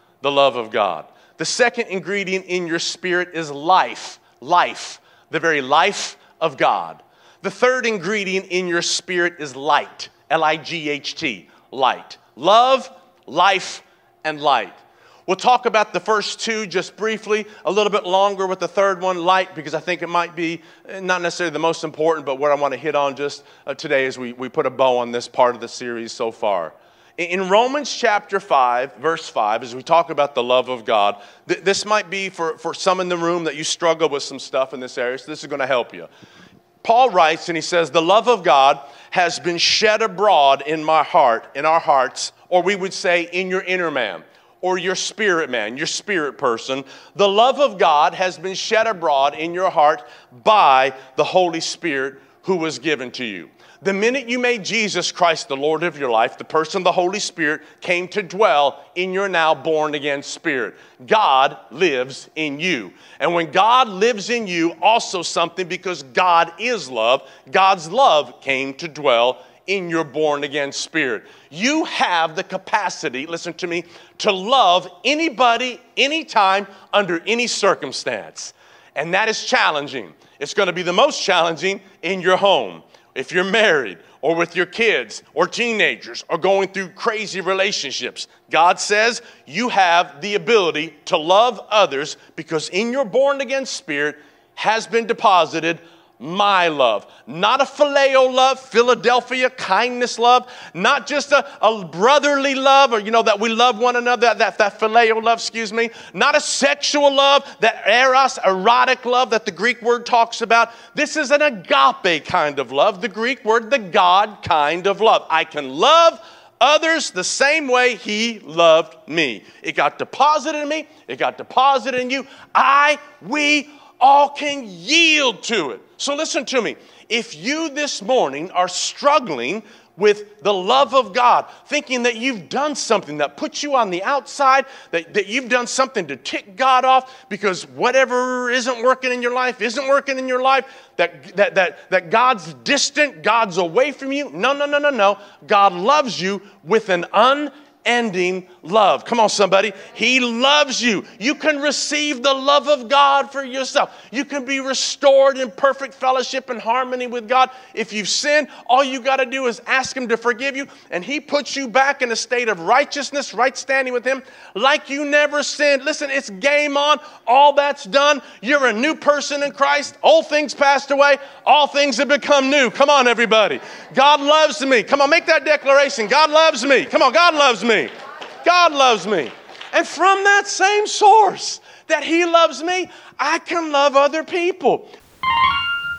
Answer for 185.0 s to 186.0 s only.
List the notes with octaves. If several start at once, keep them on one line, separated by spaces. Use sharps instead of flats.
C6
A#5
C6
C#6
F6